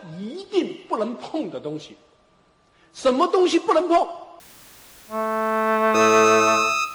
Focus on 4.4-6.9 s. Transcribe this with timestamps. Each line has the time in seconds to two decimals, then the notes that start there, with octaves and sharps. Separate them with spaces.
5.10 A3
5.94 A2 D#6 E6